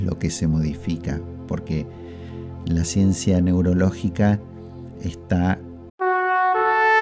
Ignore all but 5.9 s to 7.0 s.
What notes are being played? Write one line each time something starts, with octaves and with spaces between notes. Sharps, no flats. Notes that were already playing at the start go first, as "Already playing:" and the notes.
F#4
A4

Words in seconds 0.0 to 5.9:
lo que se modifica, porque la ciencia neurológica está